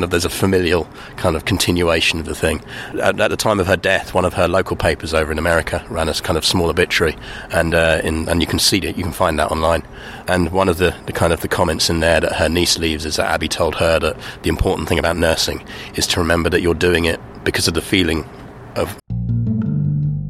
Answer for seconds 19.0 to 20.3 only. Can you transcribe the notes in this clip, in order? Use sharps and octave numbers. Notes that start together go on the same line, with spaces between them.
A#1
A#2
G2 A3
D3
G1
G1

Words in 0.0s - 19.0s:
of there's a familial kind of continuation of the thing. At, at, the time of her death, one of her local papers over in America ran a kind of small obituary, and uh, in, and you can see it, you can find that online. And one of the, the kind of the comments in there that her niece leaves is that Abbie told her that the important thing about nursing is to remember that you're doing it because of the feeling of